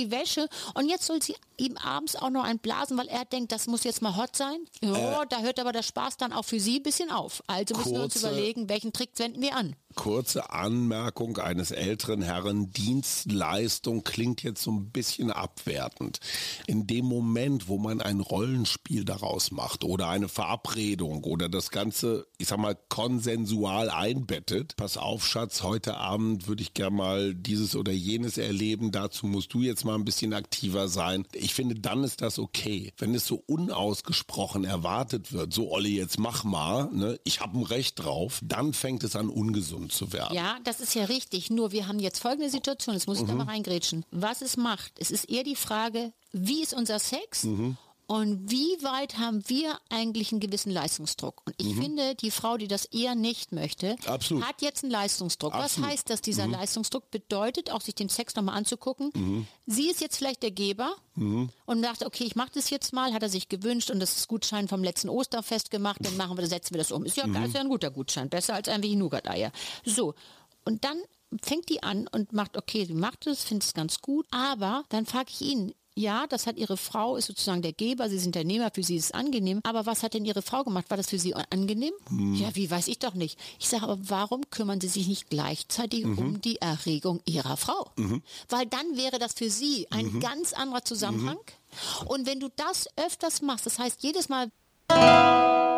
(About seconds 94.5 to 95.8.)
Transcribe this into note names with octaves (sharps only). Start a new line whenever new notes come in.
E4
C4
B3
F5
E4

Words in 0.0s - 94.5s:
die Wäsche und jetzt soll sie ihm abends auch noch einen blasen, weil er denkt, das muss jetzt mal hot sein. Ja, da hört aber der Spaß dann auch für sie ein bisschen auf. Also müssen wir uns Äh. Kurze- überlegen, welchen Trick wenden wir an. Kurze Anmerkung eines älteren Herren. Dienstleistung klingt jetzt so ein bisschen abwertend. In dem Moment, wo man ein Rollenspiel daraus macht oder eine Verabredung oder das Ganze, ich sag mal, konsensual einbettet. Pass auf, Schatz, heute Abend würde ich gern mal dieses oder jenes erleben. Dazu musst du jetzt mal ein bisschen aktiver sein. Ich finde, dann ist das okay. Wenn es so unausgesprochen erwartet wird, so Olli, jetzt mach mal, ne, ich habe ein Recht drauf, dann fängt es an, ungesund zu werden. Ja, das ist ja richtig. Nur wir haben jetzt folgende Situation, jetzt muss ich da Mhm. mal reingrätschen. Was es macht, es ist eher die Frage, wie ist unser Sex? Mhm. Und wie weit haben wir eigentlich einen gewissen Leistungsdruck? Und ich finde, die Frau, die das eher nicht möchte, Mhm. Absolut. hat jetzt einen Leistungsdruck. Absolut. Mhm. Was heißt das, dieser Leistungsdruck? Bedeutet, auch sich den Sex nochmal anzugucken. Sie ist jetzt vielleicht der Geber Mhm. und dachte, okay, ich mache das jetzt mal, hat er sich gewünscht und das ist Gutschein vom letzten Osterfest gemacht, dann machen wir, setzen wir das um. Ist ja, Mhm. ist ja ein guter Gutschein, besser als ein wie Nougat-Eier. So. Und dann fängt die an und macht, okay, sie macht es, findet es ganz gut, aber dann frage ich ihn, ja, das hat ihre Frau, ist sozusagen der Geber, sie sind der Nehmer, für sie ist es angenehm. Aber was hat denn ihre Frau gemacht? War das für sie angenehm? Ja, wie weiß ich doch nicht. Ich sage, aber warum kümmern sie sich nicht gleichzeitig um die Erregung ihrer Frau? Weil dann wäre das für sie ein ganz anderer Zusammenhang. Und wenn du das öfters machst, das heißt jedes Mal,